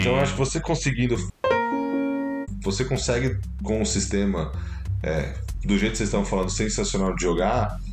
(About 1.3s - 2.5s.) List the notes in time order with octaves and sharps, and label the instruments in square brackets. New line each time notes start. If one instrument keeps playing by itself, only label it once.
[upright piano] C5
[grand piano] A#3 [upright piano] A#4
[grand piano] C#4
C#4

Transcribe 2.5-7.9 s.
Você consegue com o sistema. é, do jeito que vocês estão falando, sensacional de jogar,